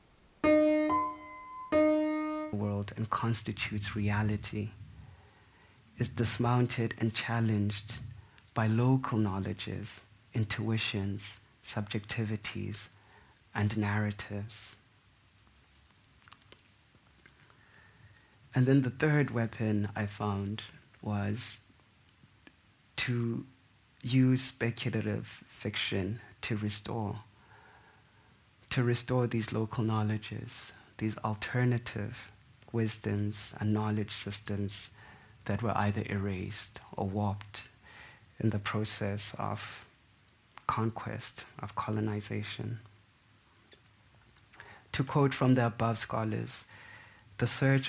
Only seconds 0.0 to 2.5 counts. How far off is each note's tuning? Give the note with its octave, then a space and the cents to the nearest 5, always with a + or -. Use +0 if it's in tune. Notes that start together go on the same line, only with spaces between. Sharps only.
D#4 -35
C6 -45
D#4 -25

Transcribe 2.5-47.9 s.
world and constitutes reality, is dismounted and challenged by local knowledges, intuitions, subjectivities, and narratives. And then the third weapon I found was to use speculative fiction to restore, to restore these local knowledges, these alternative wisdoms and knowledge systems that were either erased or warped in the process of conquest, of colonization. To quote from the above scholars, the search